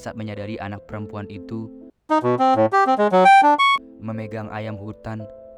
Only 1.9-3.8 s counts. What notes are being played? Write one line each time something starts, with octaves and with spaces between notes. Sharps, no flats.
D#4
B2
C4
A2
G4
C4
G#3
F#3
G5
D4
C#6